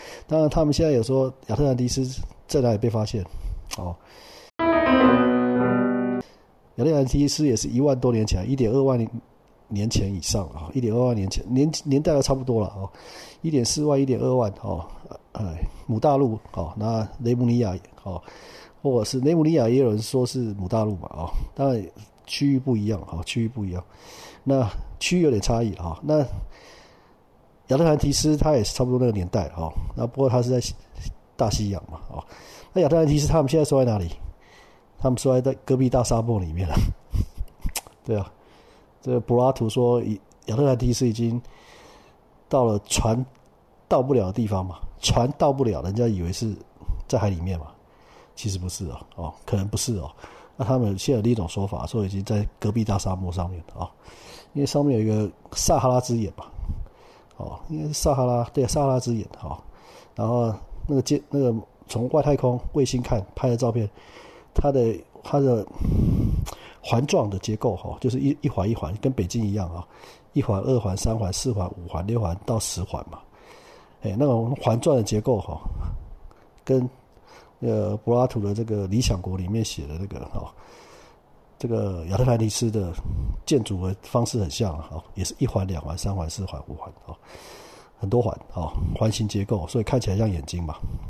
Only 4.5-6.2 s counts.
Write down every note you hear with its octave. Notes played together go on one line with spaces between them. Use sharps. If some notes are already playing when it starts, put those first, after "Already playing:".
E4
D#4
C4
B2 F#3 B3
B2 G3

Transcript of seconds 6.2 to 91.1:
亚特兰蒂斯也是一万多年前，一点二万年年。前以上啊，一点二万年前年年代都差不多了哦，一点四万、一点二万哦，哎，母大陆哦，那雷姆尼亚哦，或者是雷姆尼亚也有人说是母大陆嘛啊，当然区域不一样哈，区域不一样，那区域有点差异啊。那亚特兰提斯它也是差不多那个年代哈，那不过它是在大西洋嘛啊，那亚特兰提斯他们现在说在哪里？他们说在戈壁大沙漠里面了，对啊。这个柏拉图说，亚特兰蒂斯已经到了船到不了的地方嘛？船到不了，人家以为是在海里面嘛？其实不是哦，哦，可能不是哦。那他们现在另一种说法，说已经在隔壁大沙漠上面啊，因为上面有一个撒哈拉之眼嘛，哦，应该是撒哈拉对撒哈拉之眼哈。然后那个接那个从外太空卫星看拍的照片，它的它的。环状的结构哈，就是一一环一环，跟北京一样啊，一环、二环、三环、四环、五环、六环到十环嘛，哎，那种环状的结构哈，跟呃柏拉图的这个《理想国》里面写的那个哈，这个亚特兰蒂斯的建筑的方式很像啊，也是一环、两环、三环、四环、五环啊，很多环啊，环形结构，所以看起来像眼睛嘛，